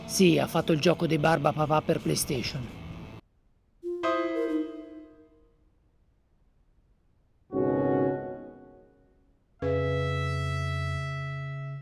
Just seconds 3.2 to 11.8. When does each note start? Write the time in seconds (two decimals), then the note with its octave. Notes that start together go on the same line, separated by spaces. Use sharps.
3.83 F4
4.03 E4 C5 D#6
4.34 A#4
4.49 D#4
7.53 G#1 C#2 B2 D#3 C#4 F#4
9.62 F2 C#3 B4 E5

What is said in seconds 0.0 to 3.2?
Sì, ha fatto il gioco dei Barba Papà per PlayStation.